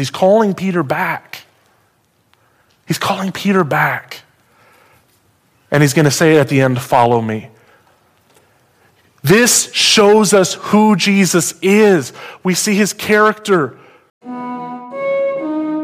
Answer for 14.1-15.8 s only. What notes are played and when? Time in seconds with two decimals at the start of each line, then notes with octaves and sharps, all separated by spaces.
14.25 B3
14.93 C#5
15.39 D#4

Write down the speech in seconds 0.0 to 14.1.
He's calling Peter back. He's calling Peter back. And he's going to say at the end, Follow me. This shows us who Jesus is. We see his character.